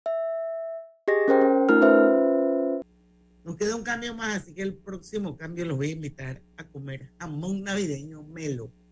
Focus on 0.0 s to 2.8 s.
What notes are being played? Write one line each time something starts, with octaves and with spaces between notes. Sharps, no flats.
E5
G4 G#4 D#5 A#6
C#4 A#4 C5 G5
C#4
A3 D#4 F4 A#4 F6
C#4 F4 B4 C5 E5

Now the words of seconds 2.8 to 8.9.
Nos queda un cambio más, así que el próximo cambio los voy a invitar a comer jamón navideño melo.